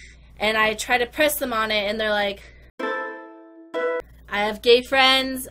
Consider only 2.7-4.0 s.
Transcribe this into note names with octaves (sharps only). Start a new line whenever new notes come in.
E4 A4 C5
E4 B4 E5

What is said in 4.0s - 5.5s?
I have gay friends.